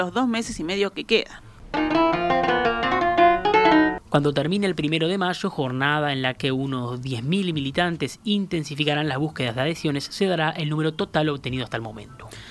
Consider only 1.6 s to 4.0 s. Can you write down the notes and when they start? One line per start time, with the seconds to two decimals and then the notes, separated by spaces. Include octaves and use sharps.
1.74 D4
1.77 A#2 D#4
1.90 D#4
1.95 E4
2.13 F3 F4
2.30 C4
2.43 C4
2.48 A#2 B3
2.65 A#3
2.83 A#2 C4
2.91 F#4
3.01 F4
3.17 F#3 F4
3.45 G#4
3.54 F#3 A4
3.65 E4
3.71 D#4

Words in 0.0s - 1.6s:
los dos meses y medio que quedan.